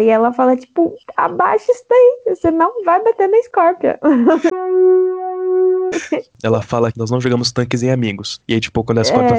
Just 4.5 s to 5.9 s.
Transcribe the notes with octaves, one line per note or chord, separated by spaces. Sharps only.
F#4